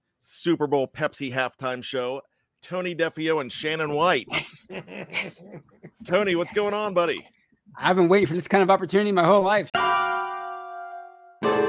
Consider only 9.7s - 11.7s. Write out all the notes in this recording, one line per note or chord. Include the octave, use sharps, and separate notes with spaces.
F#4 F5 G5 B5 D6
A2 G#4 A4 C5 D5